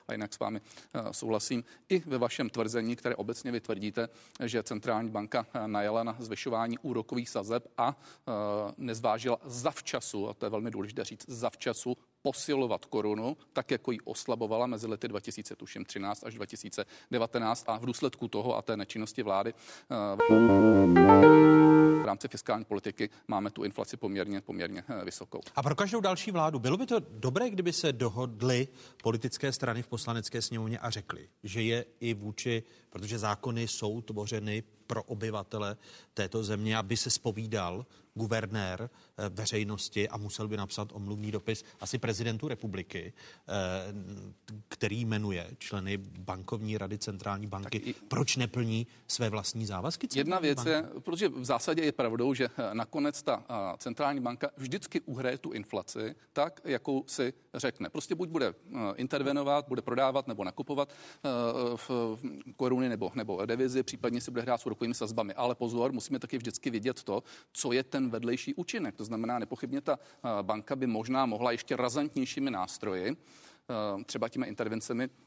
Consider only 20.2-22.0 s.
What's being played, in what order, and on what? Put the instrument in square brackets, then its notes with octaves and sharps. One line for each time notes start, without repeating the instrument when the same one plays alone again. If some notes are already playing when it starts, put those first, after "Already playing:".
Already playing: [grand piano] A#4
[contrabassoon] A2
A#2
G2
A2
G2
F2
[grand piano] G4
[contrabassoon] G2 [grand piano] A4
[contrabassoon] D#3 [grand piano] A#4